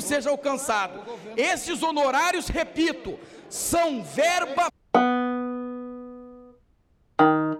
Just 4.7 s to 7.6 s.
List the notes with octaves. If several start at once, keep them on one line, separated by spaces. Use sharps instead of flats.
B3
D#3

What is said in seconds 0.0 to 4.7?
seja alcançado. Esses honorários, repito, são verba